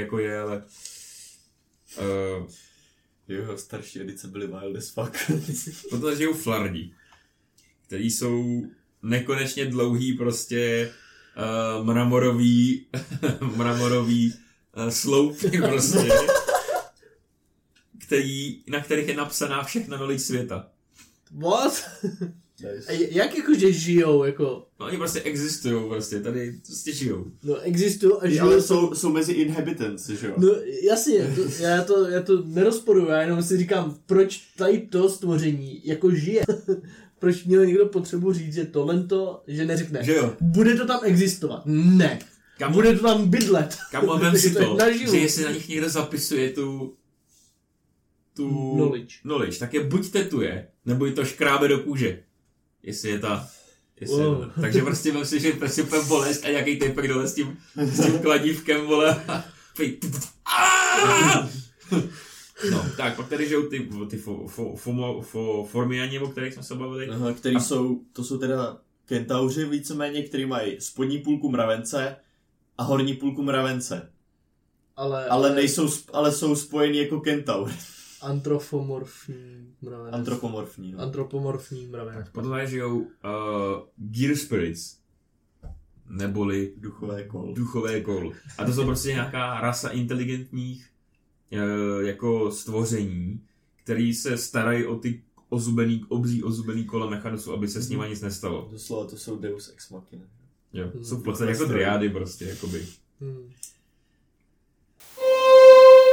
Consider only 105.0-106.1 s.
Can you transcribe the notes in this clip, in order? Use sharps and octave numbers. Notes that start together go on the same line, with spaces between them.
C5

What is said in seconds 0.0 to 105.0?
jako je, ale... Uh, Jeho starší edice byly wild as fuck. Potom tady žijou flardi, který jsou nekonečně dlouhý prostě uh, mramorový, mramorový uh, sloupy prostě, který, na kterých je napsaná všechna knowledge světa. What? A jak jako, že žijou, jako, No oni prostě existují prostě, tady prostě žijou. no existují a žijou. Ale jsou, jsou mezi inhabitants, že jo? No jasně, to, já, to, já to nerozporuju, já jenom si říkám, proč tady to stvoření jako žije. proč měl někdo potřebu říct, že tohle to, že neřekne. Že jo? Bude to tam existovat. Ne. Kam, Bude to tam bydlet. kam vem si To je to, naživu. že jestli na nich někdo zapisuje tu tu Knowledge. knowledge tak je buď tetuje, nebo jí to škrábe do kůže. Jestli je ta Jestli Wow. wow. Takže prostě vem si, že prostě úplně bolest a nějaký typek dole s tím, s tím kladívkem, vole. a! No, tak pak tady žijou ty, ty fo, fo, fomo, fo, formiani, o kterých jsme se bavili. Aha, který a... jsou, to jsou teda kentauři víceméně, který mají spodní půlku mravence a horní půlku mravence. Ale, Ale, nejsou, sp- ale jsou spojení jako kentaur. Antropomorfní mravenec. Antropomorfní. No. Antropomorfní mravenec. Potom tady žijou uh, Gear Spirits, neboli Duchové kol. duchové kol. A to jsou prostě nějaká rasa inteligentních uh, jako stvoření, který se starají o ty ozubený, obří ozubený kola mechanisu, aby se s nimi nic nestalo. Doslova to jsou deus ex machina. Jo, Hmm. jsou v podstatě jako driády prostě, jakoby. Hmm.